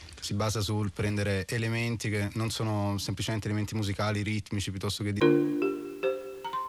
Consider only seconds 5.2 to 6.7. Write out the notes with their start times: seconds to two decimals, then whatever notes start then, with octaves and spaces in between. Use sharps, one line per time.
5.21 D3 A#3 D4 F4 A#4
5.62 G4
6.03 G4 C5
6.44 A#5
6.53 C6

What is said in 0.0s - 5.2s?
si basa sul prendere elementi che non sono semplicemente elementi musicali, ritmici piuttosto che di